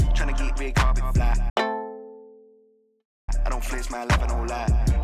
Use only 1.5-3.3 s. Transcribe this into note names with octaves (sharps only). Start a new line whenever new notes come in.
A3 C4 A4